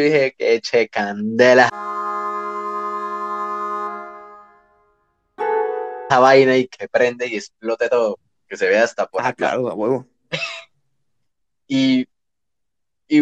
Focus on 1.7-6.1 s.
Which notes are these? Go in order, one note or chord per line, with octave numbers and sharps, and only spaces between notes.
G#3 F4 G#4
F#4 G#4 A4 B4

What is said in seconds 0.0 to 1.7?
dije que eche candela